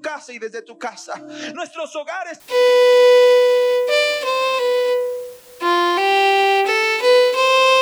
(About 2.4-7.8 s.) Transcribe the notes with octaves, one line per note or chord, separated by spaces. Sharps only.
B4
D5
C5
B4
F4
G4
A4
B4
C5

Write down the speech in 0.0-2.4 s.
casa y desde tu casa. Nuestros hogares